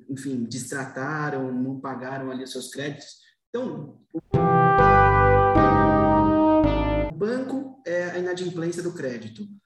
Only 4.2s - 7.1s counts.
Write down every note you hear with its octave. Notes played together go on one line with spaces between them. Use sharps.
C3 E3 F3 G4
G1 B4
F#1 G#2 D#4
G#1 D4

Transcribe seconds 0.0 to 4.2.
enfim, distrataram, não pagaram ali os seus créditos. Então, o